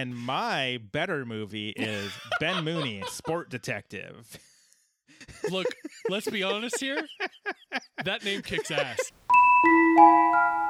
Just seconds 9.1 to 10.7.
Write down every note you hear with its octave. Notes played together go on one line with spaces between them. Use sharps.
B5 E7
E4 B6
F5 G#5 B5
F6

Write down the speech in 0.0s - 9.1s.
And my better movie is Ben Mooney, sport detective. Look, let's be honest here. That name kicks ass.